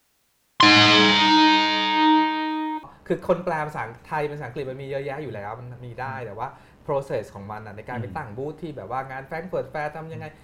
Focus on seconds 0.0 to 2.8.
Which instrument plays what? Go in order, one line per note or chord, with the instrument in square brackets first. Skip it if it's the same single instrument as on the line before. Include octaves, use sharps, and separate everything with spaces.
[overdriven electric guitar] D#4 C6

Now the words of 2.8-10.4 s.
คือคนแปลภาษาไทยเป็นภาษาอังกฤษมันมีเยอะแยะอยู่แล้วมันมีได้แต่ว่า process ของมันในการไปตั้งบูธที่แบบว่างานแฟงเปิดแฟร์ทำยังไง